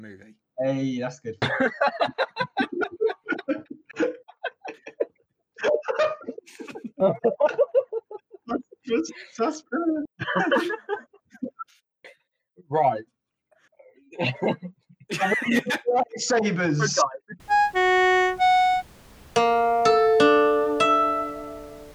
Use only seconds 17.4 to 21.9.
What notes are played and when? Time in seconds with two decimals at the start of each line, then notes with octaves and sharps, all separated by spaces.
17.50 G#5
17.75 F#4
18.40 F#5
19.36 A#3
19.85 A4
20.20 D4
20.80 E5